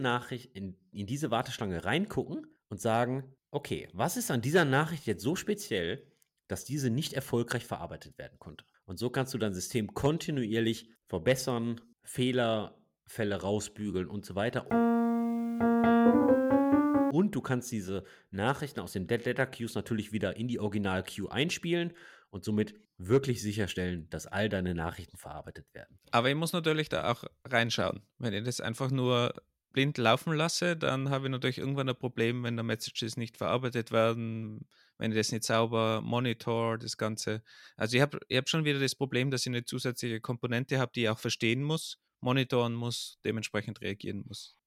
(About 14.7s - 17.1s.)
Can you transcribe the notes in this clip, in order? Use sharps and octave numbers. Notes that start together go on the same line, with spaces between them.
A#3
A#3
A#3
B3
D4
C#4
C4
C#4
D4
C#4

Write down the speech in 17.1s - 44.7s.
Und du kannst diese Nachrichten aus den Dead Letter Queues natürlich wieder in die Original Queue einspielen und somit wirklich sicherstellen, dass all deine Nachrichten verarbeitet werden. Aber ich muss natürlich da auch reinschauen. Wenn ich das einfach nur blind laufen lasse, dann habe ich natürlich irgendwann ein Problem, wenn da Messages nicht verarbeitet werden, wenn ich das nicht sauber monitor, das Ganze. Also ich habe ich hab schon wieder das Problem, dass ich eine zusätzliche Komponente habe, die ich auch verstehen muss, monitoren muss, dementsprechend reagieren muss.